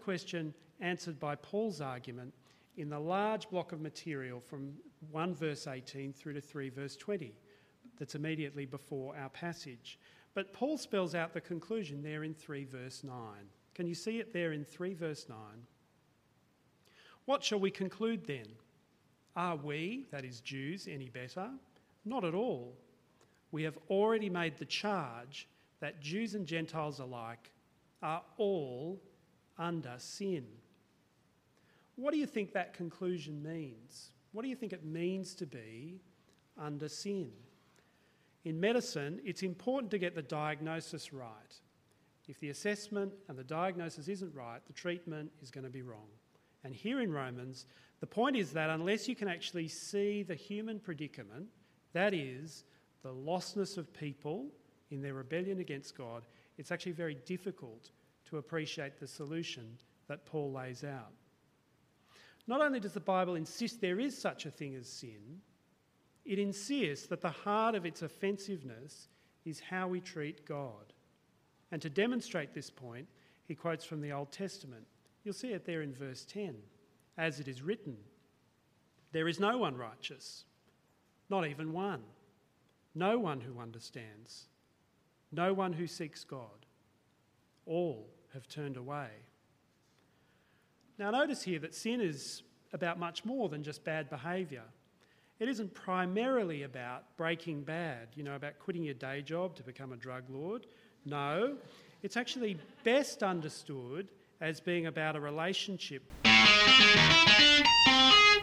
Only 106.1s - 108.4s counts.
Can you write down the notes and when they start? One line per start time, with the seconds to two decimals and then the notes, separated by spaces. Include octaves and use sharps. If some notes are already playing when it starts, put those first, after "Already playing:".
106.26 A2
106.45 G#3
106.67 C4
106.80 G#3
106.97 D#2
107.10 E4
107.27 G#3
107.39 D4
107.66 A#5
107.86 C4
108.10 G#4